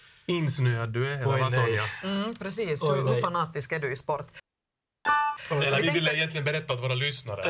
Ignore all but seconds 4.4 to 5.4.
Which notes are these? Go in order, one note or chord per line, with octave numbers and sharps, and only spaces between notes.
A5 D6 F#6 A6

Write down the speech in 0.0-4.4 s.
insnöad du är. Eller Oj, vad. Sonja? Mm, precis, Oj, hur, hur fanatisk är du i sport?